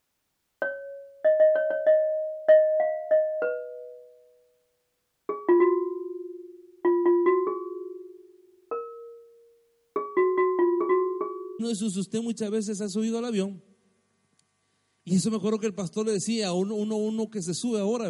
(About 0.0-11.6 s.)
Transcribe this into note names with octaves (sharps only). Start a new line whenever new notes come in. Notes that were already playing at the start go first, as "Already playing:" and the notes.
C#5
D#5
D#5
C#5
C#5
D#5
D#5
F5
D#5
B4
G#4
F4
F#4
F4
F4
F#4
G#4
A#4
G#4
F#4
F#4
F4
G#4
F#4
G#4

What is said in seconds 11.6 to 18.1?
no sé si usted muchas veces ha subido al avión. Y eso me acuerdo que el pastor le decía uno, uno, uno que se sube ahora,